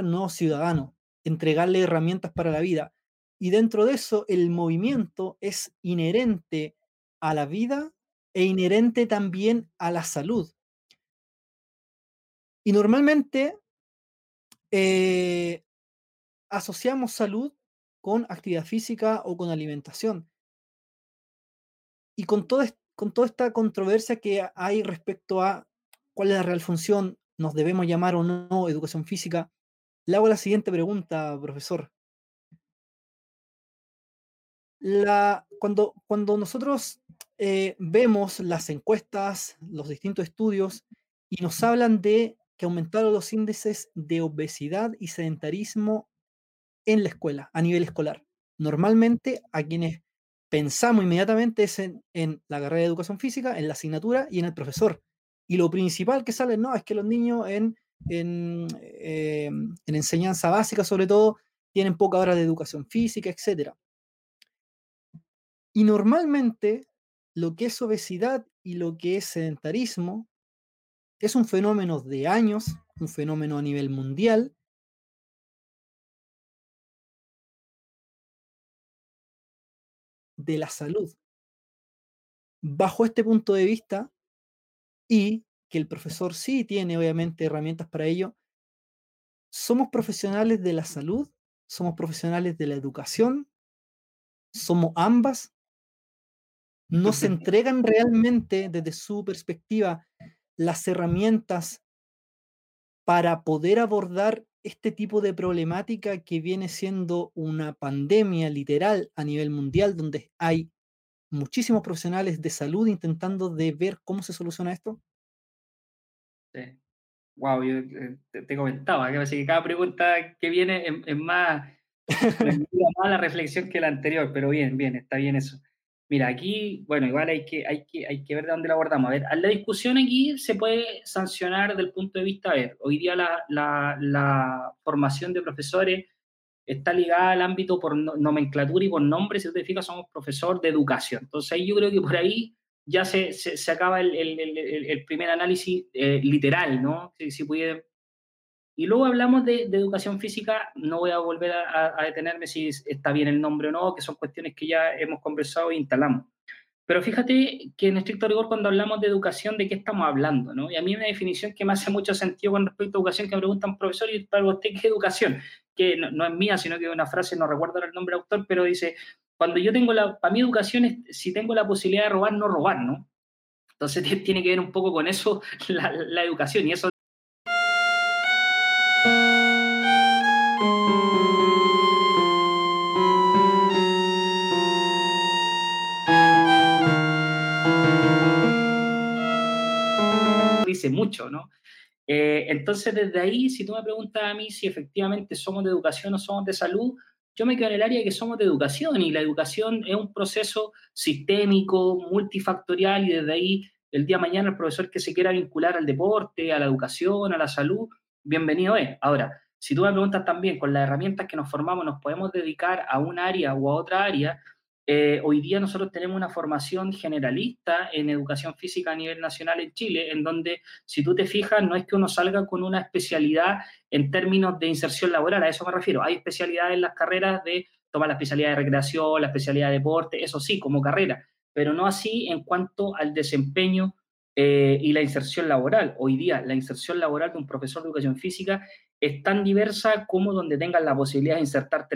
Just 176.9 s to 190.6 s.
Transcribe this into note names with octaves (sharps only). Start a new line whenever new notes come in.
F5
F#5
A#3
G5
G#5
G#3 C6
G3
F#3
F#3
F3
F#3 B5
G3
F#3 A#5
F3
E3 G#5
E3
G5
E3
E3
D#3 F5
E3
D#3
D#3
E3
A#3
E5
G#3
A3
G#3
A3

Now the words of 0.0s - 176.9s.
nuevos ciudadanos, entregarle herramientas para la vida. Y dentro de eso, el movimiento es inherente a la vida e inherente también a la salud. Y normalmente eh, asociamos salud con actividad física o con alimentación. Y con, con toda esta controversia que hay respecto a cuál es la real función, nos debemos llamar o no educación física, le hago la siguiente pregunta, profesor. La, cuando, cuando nosotros eh, vemos las encuestas, los distintos estudios, y nos hablan de que aumentaron los índices de obesidad y sedentarismo en la escuela, a nivel escolar. Normalmente a quienes pensamos inmediatamente es en, la carrera de educación física, en la asignatura y en el profesor. Y lo principal que sale, no, es que los niños en, en, eh, en enseñanza básica, sobre todo, tienen poca hora de educación física, etc. Y normalmente lo que es obesidad y lo que es sedentarismo es un fenómeno de años, un fenómeno a nivel mundial. de la salud. Bajo este punto de vista, y que el profesor sí tiene obviamente herramientas para ello, somos profesionales de la salud, somos profesionales de la educación, somos ambas no se entregan realmente desde su perspectiva las herramientas para poder abordar este tipo de problemática que viene siendo una pandemia literal a nivel mundial, donde hay muchísimos profesionales de salud intentando de ver cómo se soluciona esto? Sí. Wow, yo eh, te, comentaba que, que cada pregunta que viene es, más, más la reflexión que la anterior, pero bien, bien, está bien eso. Mira, aquí, bueno, igual hay que, hay que, hay que ver de dónde la abordamos. A ver, la discusión aquí se puede sancionar desde el punto de vista, a ver, hoy día la, la, formación de profesores está ligada al ámbito por nomenclatura y por nombre, si usted fija, somos profesor de educación. Entonces ahí yo creo que por ahí ya se, se, acaba el, el, el, primer análisis eh, literal, ¿no? Si, si pudiera y luego hablamos de, educación física, no voy a volver a, detenerme si está bien el nombre o no, que son cuestiones que ya hemos conversado e instalamos. Pero fíjate que en estricto rigor cuando hablamos de educación, ¿de qué estamos hablando? ¿no? Y a mí una definición que me hace mucho sentido con respecto a educación, que me preguntan, profesor, ¿y para usted qué educación? Que no, es mía, sino que es una frase, no recuerdo el nombre del autor, pero dice, cuando yo tengo la, para mí educación es, si tengo la posibilidad de robar, no robar, ¿no? Entonces tiene que ver un poco con eso la, la educación, y eso